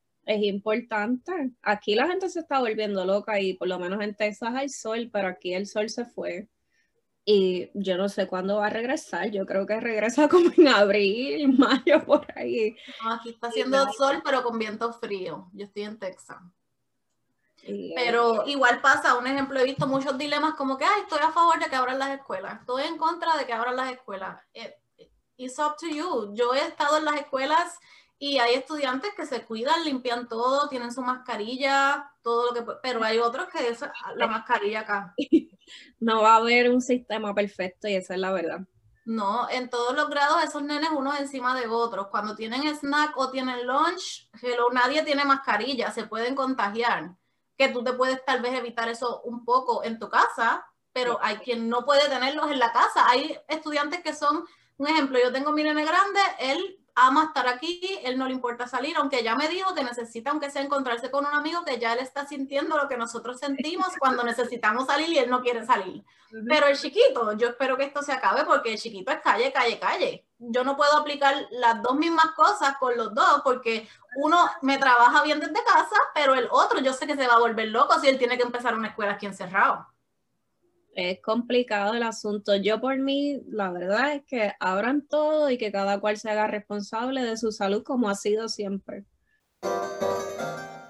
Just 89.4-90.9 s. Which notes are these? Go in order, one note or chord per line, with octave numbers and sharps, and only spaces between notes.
G2 G3 C4 F4
D#4
G2 G3 A#3 C#4
D#4
D#5
C#5
D#5
C3 D#3 A#3 F5
G5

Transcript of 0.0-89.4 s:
es importante. Aquí la gente se está volviendo loca y por lo menos en Texas hay sol, pero aquí el sol se fue. Y yo no sé cuándo va a regresar. Yo creo que regresa como en abril, mayo, por ahí. aquí está haciendo sol, pero con viento frío. Yo estoy en Texas. Pero igual pasa, un ejemplo, he visto muchos dilemas como que, ay, estoy a favor de que abran las escuelas, estoy en contra de que abran las escuelas. Eh, it's up to you. Yo he estado en las escuelas y hay estudiantes que se cuidan, limpian todo, tienen su mascarilla, todo lo que pero hay otros que es la mascarilla acá. no va a haber un sistema perfecto y esa es la verdad. No, en todos los grados esos nenes unos encima de otros. Cuando tienen snack o tienen lunch, hello, nadie tiene mascarilla, se pueden contagiar. Que tú te puedes tal vez evitar eso un poco en tu casa, pero hay quien no puede tenerlos en la casa. Hay estudiantes que son, un ejemplo, yo tengo mi nene grande, él ama estar aquí, él no le importa salir, aunque ya me dijo que necesita, aunque sea encontrarse con un amigo, que ya él está sintiendo lo que nosotros sentimos cuando necesitamos salir y él no quiere salir. Pero el chiquito, yo espero que esto se acabe porque el chiquito es calle, calle, calle. Yo no puedo aplicar las dos mismas cosas con los dos porque uno me trabaja bien desde casa, pero el otro yo sé que se va a volver loco si él tiene que empezar una escuela aquí encerrado es complicado el asunto. Yo por mí, la verdad es que abran todo y que cada cual se haga responsable de su salud como ha sido siempre.